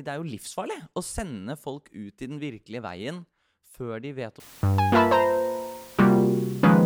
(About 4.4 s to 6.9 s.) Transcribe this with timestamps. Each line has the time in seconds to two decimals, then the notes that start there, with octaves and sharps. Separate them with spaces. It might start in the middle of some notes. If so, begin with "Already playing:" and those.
4.63 G2
4.78 G#5
4.92 A#3 F4 B4 E5 A5 B5
5.11 C5 A#5
5.99 C3 G3 A#3 F4 F#4
6.63 D#3 F3 G#3 A#3 C#4 B4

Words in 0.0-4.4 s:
det er jo livsfarlig å sende folk ut i den virkelige veien før de vet